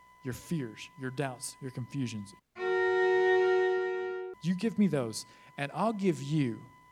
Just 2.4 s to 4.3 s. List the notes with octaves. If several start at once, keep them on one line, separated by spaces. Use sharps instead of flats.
F#4 A#4